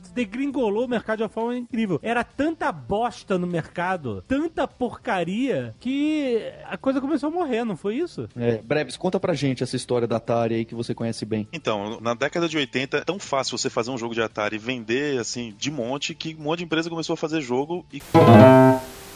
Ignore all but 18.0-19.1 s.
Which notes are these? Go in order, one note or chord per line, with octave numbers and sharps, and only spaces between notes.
E3
D3
A#2
G#2
C3